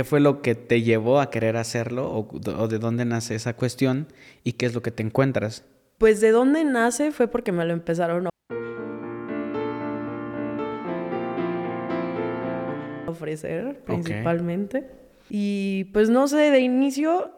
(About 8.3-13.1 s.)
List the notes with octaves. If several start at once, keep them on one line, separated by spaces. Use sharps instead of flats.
A#2 A#4
A3 D4
A#2
A3 D4
A#2 A4
A3 D4
A#2
A3 D4
A#2 A4
F3 C4 E4
A#2 G4
F3 C4 E4
A#2
F3 C4 E4
A#2 A4
F3 C4 E4
D3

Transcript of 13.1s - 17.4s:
ofrecer principalmente. Y pues no sé, de inicio,